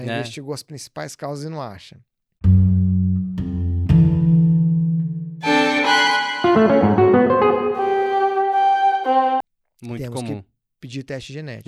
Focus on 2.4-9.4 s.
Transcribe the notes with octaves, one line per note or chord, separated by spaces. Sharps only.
F#2
F2
D3 E3
C4 D4 A4 G5 A5
G#5 B5 C6 F#6 G6
F4
A3
C#4
G#2
F#4
B3
C5
G#4
G4
G5
C4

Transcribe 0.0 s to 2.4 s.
investigou as principais causas e não acha.